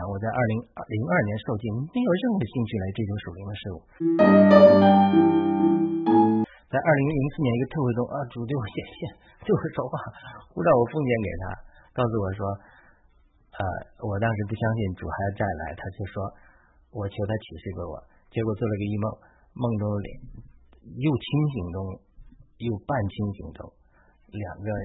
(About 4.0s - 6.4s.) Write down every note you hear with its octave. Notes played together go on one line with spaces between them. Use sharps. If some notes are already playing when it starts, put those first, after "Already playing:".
Already playing: E3
G2 D#5
D5
G2
G5
E3
E3
A2 G#5